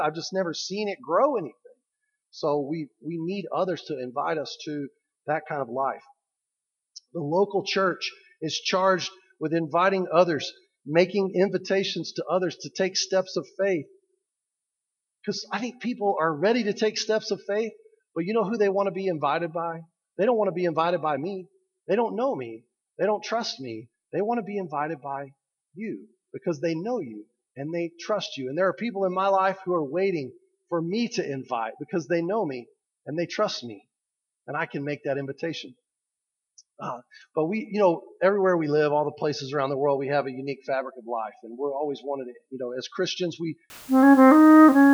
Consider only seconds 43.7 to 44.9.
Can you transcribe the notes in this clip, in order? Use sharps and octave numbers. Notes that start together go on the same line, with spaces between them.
C4
C#4
C4
D#4
C4
C#4